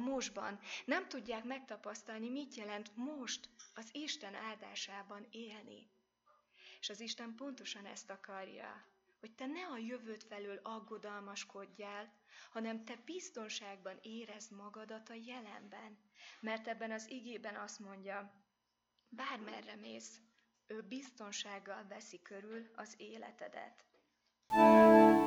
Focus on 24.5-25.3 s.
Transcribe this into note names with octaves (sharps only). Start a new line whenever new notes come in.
D3 A3 E4 A5
A5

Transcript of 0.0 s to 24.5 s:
mostban. Nem tudják megtapasztalni, mit jelent most az Isten áldásában élni. És az Isten pontosan ezt akarja, hogy te ne a jövőt felől aggodalmaskodjál, hanem te biztonságban érezd magadat a jelenben. Mert ebben az igében azt mondja, Bármerre mész, ő biztonsággal veszi körül az életedet.